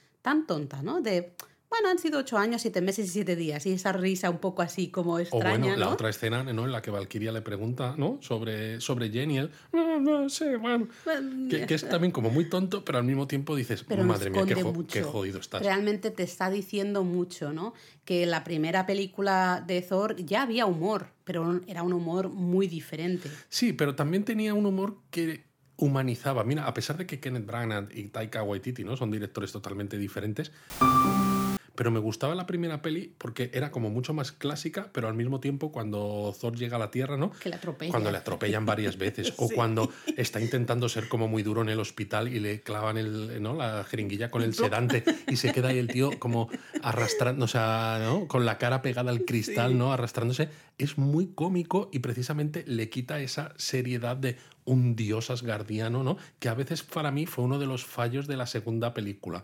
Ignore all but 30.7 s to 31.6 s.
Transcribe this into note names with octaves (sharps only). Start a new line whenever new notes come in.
C3 D6
G3